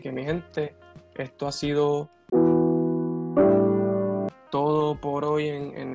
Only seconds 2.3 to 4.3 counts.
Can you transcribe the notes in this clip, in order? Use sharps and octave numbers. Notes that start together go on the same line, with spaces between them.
E3 B3 F#4
A2 G3 D4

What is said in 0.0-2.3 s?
que mi gente, esto ha sido